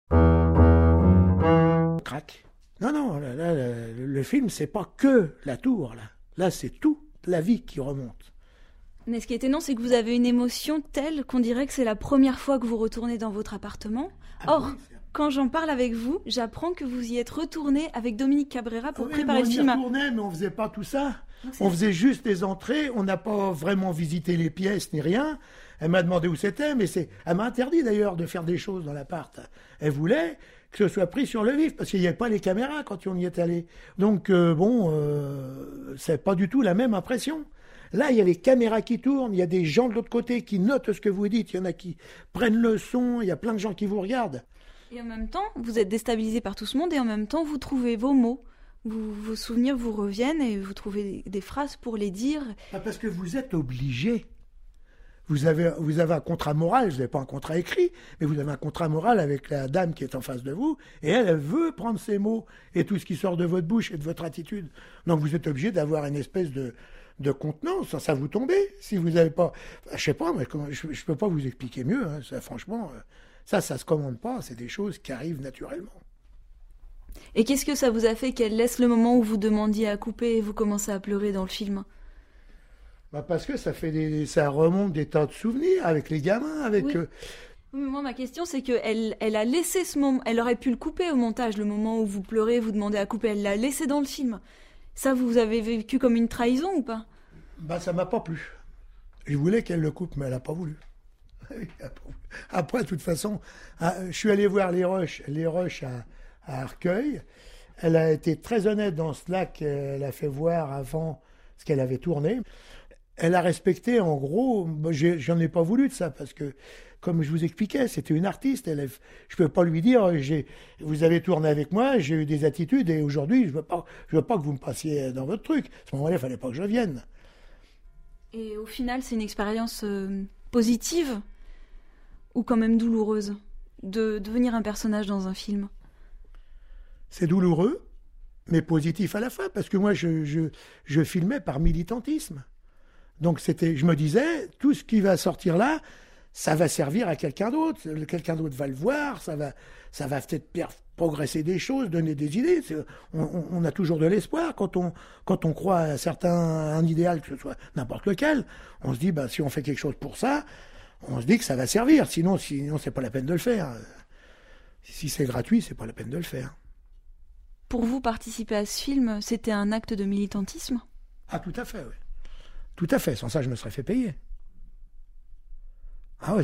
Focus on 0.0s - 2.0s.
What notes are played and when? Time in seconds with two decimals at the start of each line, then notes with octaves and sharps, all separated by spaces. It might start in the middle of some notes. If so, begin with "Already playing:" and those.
0.10 E2
0.54 E2
0.98 F#2
1.41 E3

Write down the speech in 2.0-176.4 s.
craque. Non, non, là, le film, c'est pas que la tour, là. Là, c'est toute la vie qui remonte. Mais ce qui est étonnant, c'est que vous avez une émotion telle qu'on dirait que c'est la première fois que vous retournez dans votre appartement. Ah Or, quand j'en parle avec vous, j'apprends que vous y êtes retourné avec Dominique Cabrera pour préparer le film. On y retournait, mais on faisait pas tout ça. On faisait juste des entrées, on n'a pas vraiment visité les pièces ni rien. Elle m'a demandé où c'était, mais c'est, elle m'a interdit d'ailleurs de faire des choses dans l'appart. Elle voulait que ce soit pris sur le vif, parce qu'il n'y avait pas les caméras quand on y est allé. Donc euh, bon, euh, c'est pas du tout la même impression. Là, il y a les caméras qui tournent, il y a des gens de l'autre côté qui notent ce que vous dites, il y en a qui prennent le son, il y a plein de gens qui vous regardent. Et en même temps, vous êtes déstabilisé par tout ce monde et en même temps, vous trouvez vos mots. vos souvenirs vous reviennent et vous trouvez des, phrases pour les dire. Parce que vous êtes obligé. Vous avez, vous avez un contrat moral, vous n'avez pas un contrat écrit, mais vous avez un contrat moral avec la dame qui est en face de vous, et elle, elle veut prendre ses mots et tout ce qui sort de votre bouche et de votre attitude. Donc vous êtes obligé d'avoir une espèce de, de contenance, sans ça vous tomber. Si vous n'avez pas, je sais pas, mais je, ne peux pas vous expliquer mieux. Hein, ça, franchement, euh, ça, ça se commande pas. C'est des choses qui arrivent naturellement. Et qu'est-ce que ça vous a fait qu'elle laisse le moment où vous demandiez à couper et vous commencez à pleurer dans le film? Bah Parce que ça, fait des, ça remonte des tas de souvenirs avec les gamins, avec. Oui. Euh, moi, ma question, c'est qu'elle elle a laissé ce moment. Elle aurait pu le couper au montage, le moment où vous pleurez, vous demandez à couper. Elle l'a laissé dans le film. Ça, vous avez vécu comme une trahison ou pas? Bah, ça m'a pas plu. Je voulais qu'elle le coupe, mais elle n'a pas voulu. Après, de toute façon, ah, je suis allé voir les Roches, les Roches à, Arcueil. Elle a été très honnête dans cela qu'elle a fait voir avant ce qu'elle avait tourné. Elle a respecté, en gros, j'en ai pas voulu de ça, parce que, comme je vous expliquais, c'était une artiste. Elle, je peux pas lui dire, vous avez tourné avec moi, j'ai eu des attitudes, et aujourd'hui, je veux pas, je veux pas que vous me passiez dans votre truc. À ce moment-là, il fallait pas que je vienne. Et au final, c'est une expérience euh, positive ou quand même douloureuse de devenir un personnage dans un film? C'est douloureux, mais positif à la fois, parce que moi, je, je, je filmais par militantisme. Donc, c'était, je me disais, tout ce qui va sortir là, ça va servir à quelqu'un d'autre. Quelqu'un d'autre va le voir, ça va, ça va peut-être progresser des choses, donner des idées. On, on, a toujours de l'espoir quand on, quand on croit à certain, un idéal, que ce soit n'importe lequel. On se dit, bah, si on fait quelque chose pour ça, on se dit que ça va servir. Sinon, sinon c'est pas la peine de le faire. Si c'est gratuit, c'est pas la peine de le faire. Pour vous, participer à ce film, c'était un acte de militantisme? Ah, tout à fait, oui. Tout à fait. Sans ça, je me serais fait payer. Ah ouais,